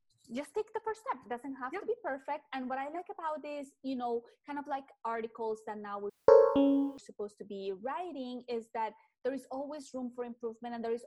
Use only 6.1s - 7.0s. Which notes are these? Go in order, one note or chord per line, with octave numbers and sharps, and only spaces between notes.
A4 A#4 C5 C#5
C#4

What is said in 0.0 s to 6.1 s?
just take the first step. It doesn't have to be perfect. And what i like about this you know kind of like articles that now we're